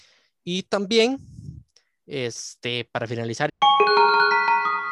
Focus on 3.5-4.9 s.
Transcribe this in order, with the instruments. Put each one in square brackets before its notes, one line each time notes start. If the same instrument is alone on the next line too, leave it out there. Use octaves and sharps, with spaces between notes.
[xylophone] G#5 [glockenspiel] C#6
[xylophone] G#4
[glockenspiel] F#6
[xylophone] A#5 [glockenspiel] F6
[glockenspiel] F6
[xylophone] A#5
[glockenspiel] F#6
[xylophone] A#5 [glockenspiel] B6
[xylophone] A#5
D#6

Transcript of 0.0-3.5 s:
Y también, este, para finalizar,